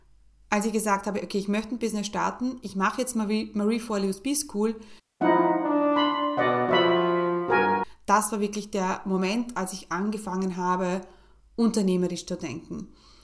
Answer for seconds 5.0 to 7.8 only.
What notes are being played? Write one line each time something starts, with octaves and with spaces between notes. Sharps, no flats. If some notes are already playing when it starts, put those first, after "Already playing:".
F3 D#4 E4 F#5
D4
B5 C6
B2 D5 D#5 F#5
F3 F#4 E5 B5
G2 F#4 A#4 G#5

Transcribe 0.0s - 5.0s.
als ich gesagt habe, okay, ich möchte ein Business starten, ich mache jetzt Marie, Marie Forleo's B-School,